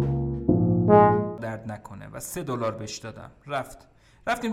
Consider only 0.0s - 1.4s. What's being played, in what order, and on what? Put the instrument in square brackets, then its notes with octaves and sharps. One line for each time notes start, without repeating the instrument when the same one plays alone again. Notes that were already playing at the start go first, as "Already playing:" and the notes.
Already playing: [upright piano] C#2 C#3 A#3
A#1 G#2 F3
[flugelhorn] G#3